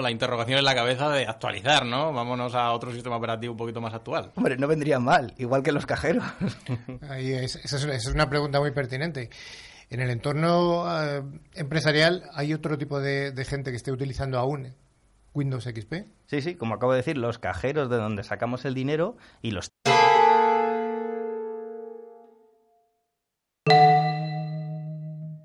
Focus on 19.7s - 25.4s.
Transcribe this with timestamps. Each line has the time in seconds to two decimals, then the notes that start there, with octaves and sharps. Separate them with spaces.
19.86 A#3 G#4 A4 B4
23.67 D#3 A4 D#5 F#5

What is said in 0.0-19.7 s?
La interrogación en la cabeza de actualizar, ¿no? Vámonos a otro sistema operativo un poquito más actual. Hombre, no vendría mal, igual que los cajeros. Ahí es, esa, es, una pregunta muy pertinente. En el entorno eh, empresarial hay otro tipo de, de gente que esté utilizando aún Windows XP. Sí, sí, como acabo de decir, los cajeros de donde sacamos el dinero y los